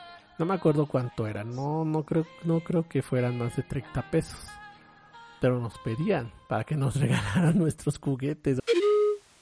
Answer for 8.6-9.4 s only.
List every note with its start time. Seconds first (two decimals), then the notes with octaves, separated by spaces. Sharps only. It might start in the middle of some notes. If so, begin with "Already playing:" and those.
8.68 A#4
8.74 F4
8.81 G#4